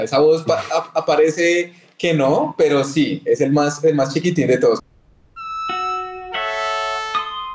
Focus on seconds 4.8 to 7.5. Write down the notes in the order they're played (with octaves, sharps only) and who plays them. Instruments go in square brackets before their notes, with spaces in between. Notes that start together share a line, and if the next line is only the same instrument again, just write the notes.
[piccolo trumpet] E6
[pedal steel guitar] F#4
[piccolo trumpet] A4 [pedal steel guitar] C#5 E5 F#5
[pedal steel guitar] C6 D#6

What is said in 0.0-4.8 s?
Esa voz aparece que no, pero sí, es el más, el más chiquitín de todos.